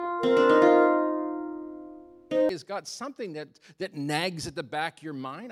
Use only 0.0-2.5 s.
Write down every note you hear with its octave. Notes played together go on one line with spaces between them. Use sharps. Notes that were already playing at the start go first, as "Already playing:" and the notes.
Already playing: F4
C4 A#4
D4
D#4
F4
D#4 C5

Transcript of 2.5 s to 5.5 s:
has got something that, that nags at the back of your mind.